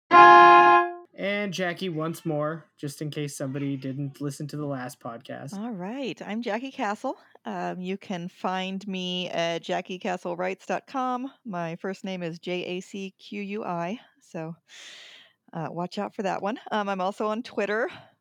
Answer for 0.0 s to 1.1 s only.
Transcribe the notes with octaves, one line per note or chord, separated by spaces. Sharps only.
F4 G#5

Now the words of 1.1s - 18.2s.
And Jacqui, once more, just in case somebody didn't listen to the last podcast. All right. I'm Jacqui Castle. Um, you can find me at jacquicastlewrites.com. My first name is J A C Q U I. So uh, watch out for that one. Um, I'm also on Twitter